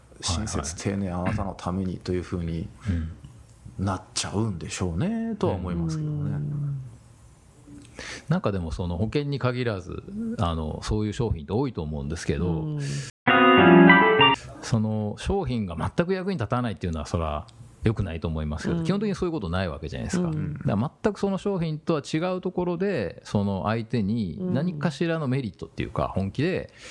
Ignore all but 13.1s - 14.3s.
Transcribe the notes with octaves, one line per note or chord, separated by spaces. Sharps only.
B3 C4 F#4 F5 D#6
F3 G3 C#4 E4 F4
G4 B5 D6
A4
C#3 A#5 D6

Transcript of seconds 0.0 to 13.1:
親切丁寧あなたのためにというふうにうんなっちゃうんでしょうねとは思いますけどね、なんかでもその保険に限らずあのそういう商品って多いと思うんですけど、うん。